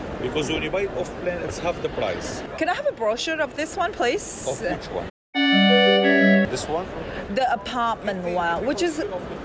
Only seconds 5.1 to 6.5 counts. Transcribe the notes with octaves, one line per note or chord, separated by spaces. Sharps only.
C#4 D5 F#5
G3
B4
G4
C#4 C#5 E5
G3